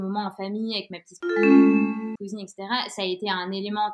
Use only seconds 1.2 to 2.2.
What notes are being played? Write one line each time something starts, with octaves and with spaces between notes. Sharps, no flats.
F4
A4
G#3
C#4
A3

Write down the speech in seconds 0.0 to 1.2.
moment en famille, avec ma petite